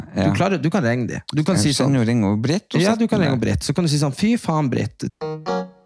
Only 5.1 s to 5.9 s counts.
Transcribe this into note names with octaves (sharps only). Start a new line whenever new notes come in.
D#3
F#3 A#3 C#4